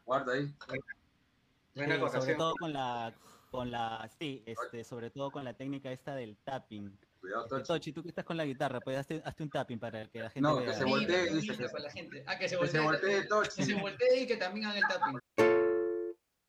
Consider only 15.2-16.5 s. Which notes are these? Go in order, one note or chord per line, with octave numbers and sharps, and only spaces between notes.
F4 A4 C#5